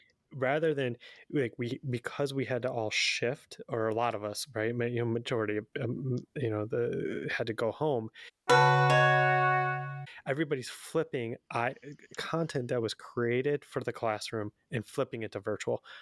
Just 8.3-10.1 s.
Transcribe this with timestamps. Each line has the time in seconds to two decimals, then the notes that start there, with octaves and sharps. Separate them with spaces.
8.49 C#3 F#4 B4 A5
8.90 C#5 D#5